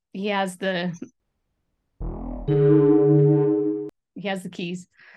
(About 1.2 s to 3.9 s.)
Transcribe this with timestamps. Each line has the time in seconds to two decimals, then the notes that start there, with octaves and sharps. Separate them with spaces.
2.00 E1
2.48 D3 D#4 G#4